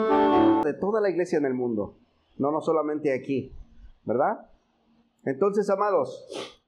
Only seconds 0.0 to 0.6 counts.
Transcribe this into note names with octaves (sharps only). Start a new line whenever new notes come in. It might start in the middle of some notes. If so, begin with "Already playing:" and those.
Already playing: A3
D4 G4
A2 F#4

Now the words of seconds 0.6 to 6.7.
de toda la iglesia en el mundo. No, no solamente aquí. ¿Verdad? Entonces, amados,